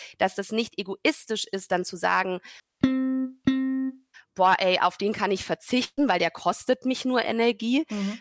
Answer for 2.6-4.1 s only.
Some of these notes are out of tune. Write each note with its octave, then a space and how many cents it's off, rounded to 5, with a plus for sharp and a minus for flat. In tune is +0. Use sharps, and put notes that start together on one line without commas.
C4 +0
C4 +15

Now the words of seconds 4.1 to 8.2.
boah, ey, auf den kann ich verzichten, weil der kostet mich nur Energie, mhm.